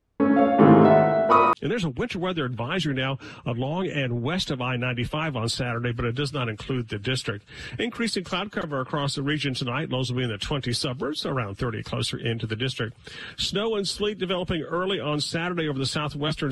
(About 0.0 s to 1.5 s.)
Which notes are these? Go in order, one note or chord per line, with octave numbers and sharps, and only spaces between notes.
A3 C#4
C#5 F5
G#2 C3 D#3 E3 A3
E5 F#5
A#4 B5 C#6 D#6